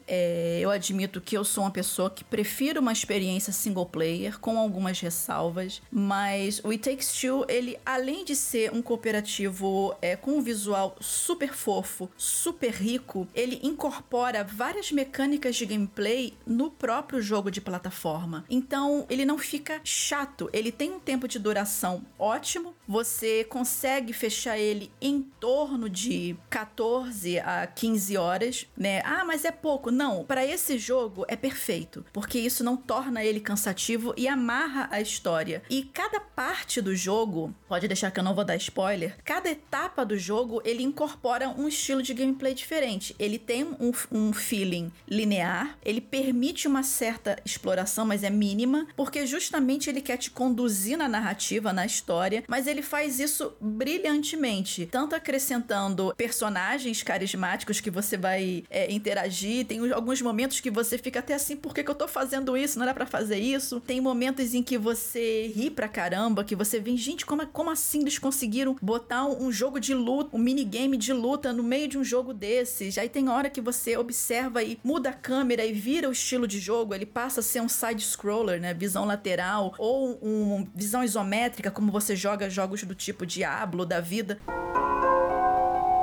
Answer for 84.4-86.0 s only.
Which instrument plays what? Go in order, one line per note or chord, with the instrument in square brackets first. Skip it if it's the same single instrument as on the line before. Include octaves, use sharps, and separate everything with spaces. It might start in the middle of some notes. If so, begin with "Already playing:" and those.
[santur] F3 A#4
G#3 C#4 B4
F3 C5
G#3 C#4 F#5
F3 G5
F#5
G#3